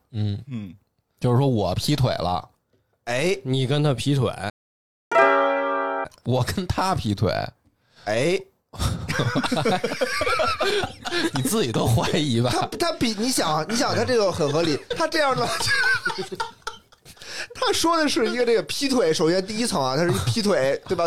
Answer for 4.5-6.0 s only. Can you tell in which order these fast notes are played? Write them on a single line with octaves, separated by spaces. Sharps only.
A#4 E5 G4 C#4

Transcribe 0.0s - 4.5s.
嗯，嗯，就是说我劈腿了，哎你跟他劈腿，